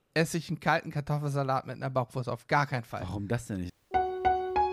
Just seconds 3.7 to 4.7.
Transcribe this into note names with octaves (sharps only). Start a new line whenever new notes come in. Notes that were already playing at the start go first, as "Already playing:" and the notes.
F#4 F#5
F#5
G#5